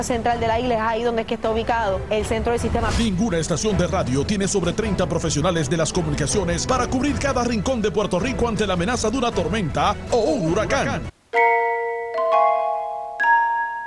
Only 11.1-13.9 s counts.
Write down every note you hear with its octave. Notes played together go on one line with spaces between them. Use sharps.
A#4 F5 A#5 B6 C#7
E5 C6
F5 G#5 C#6
A#5 G#6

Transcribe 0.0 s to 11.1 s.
central de la isla, es ahí donde es que está ubicado el centro del sistema. Ninguna estación de radio tiene sobre 30 profesionales de las comunicaciones para cubrir cada rincón de Puerto Rico ante la amenaza de una tormenta o un huracán.